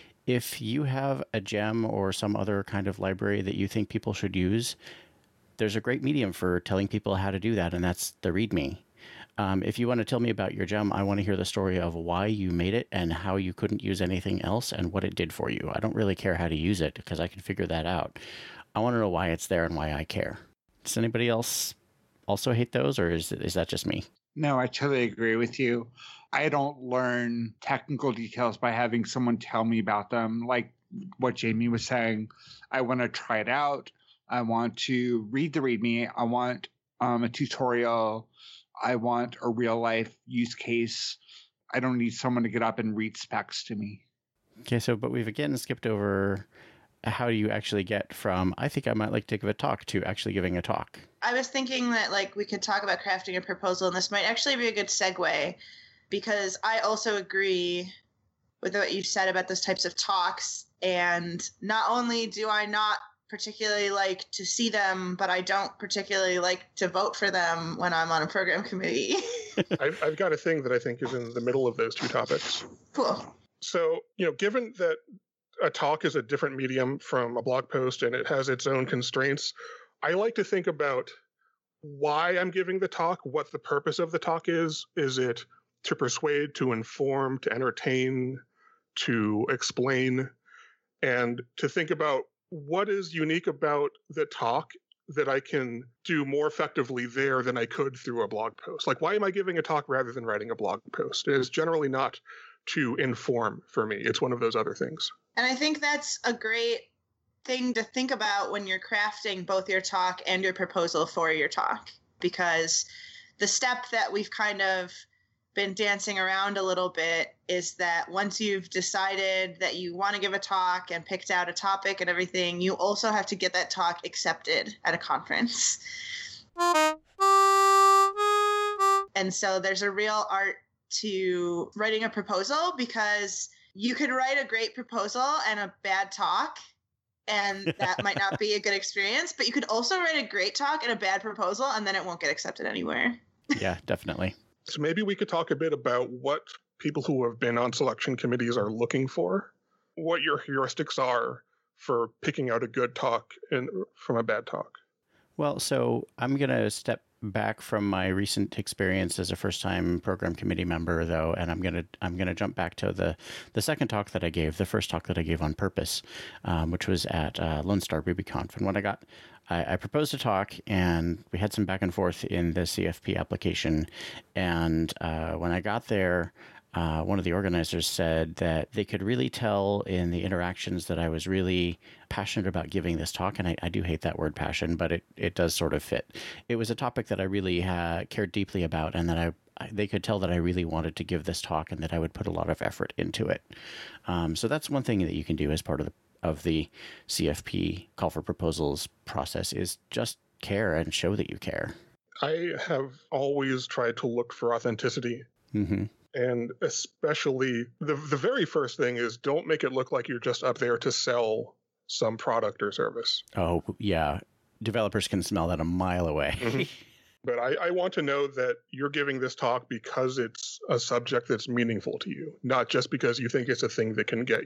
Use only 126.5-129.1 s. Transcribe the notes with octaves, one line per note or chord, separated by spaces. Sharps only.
F4
D#4
G4
G#4
G4